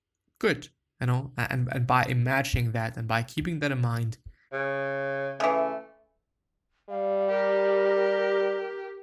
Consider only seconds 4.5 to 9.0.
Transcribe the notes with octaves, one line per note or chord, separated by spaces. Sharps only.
C#3
C#3 E3 A3
G3 F5
G4 A#4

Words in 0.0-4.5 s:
good. You know, and, and by imagining that and by keeping that in mind,